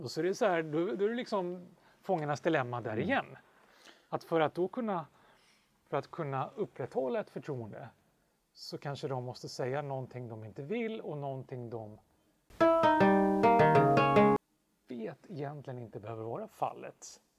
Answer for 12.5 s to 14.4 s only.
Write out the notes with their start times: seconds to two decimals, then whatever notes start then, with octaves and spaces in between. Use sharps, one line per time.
12.61 E4
12.83 D#4
13.00 G3
13.43 A#3
13.59 D#3
13.75 C#3
13.97 C#4
14.16 G#3